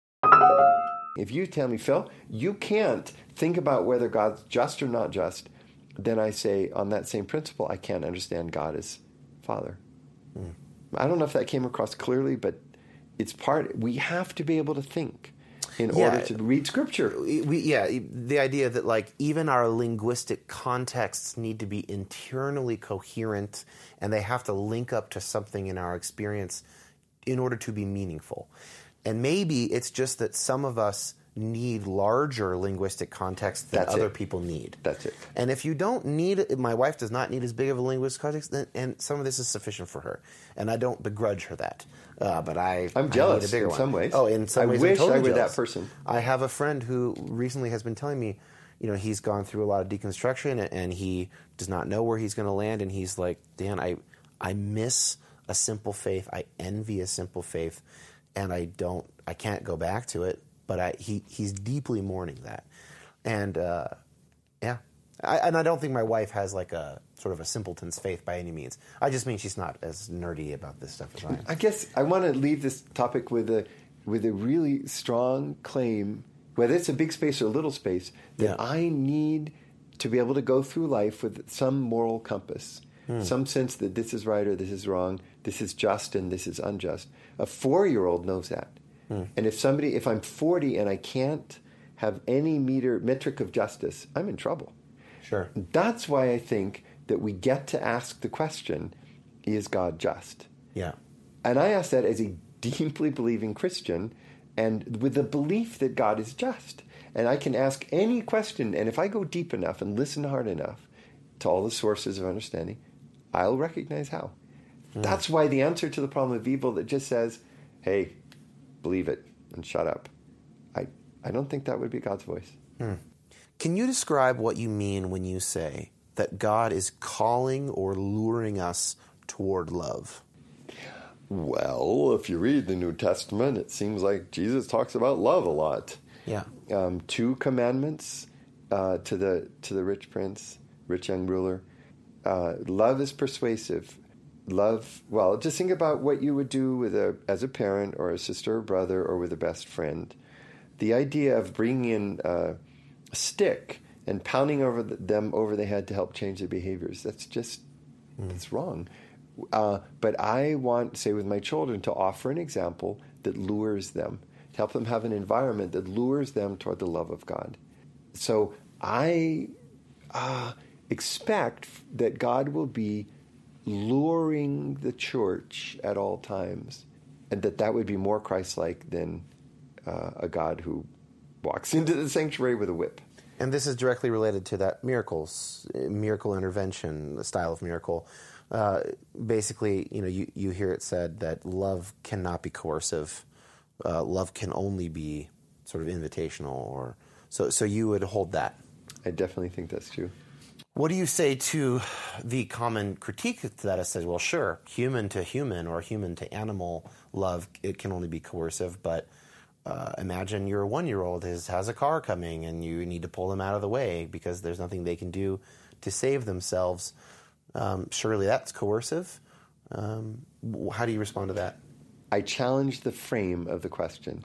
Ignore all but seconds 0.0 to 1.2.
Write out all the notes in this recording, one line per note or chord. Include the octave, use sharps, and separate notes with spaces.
D#6
E6
F#5
C#5
F5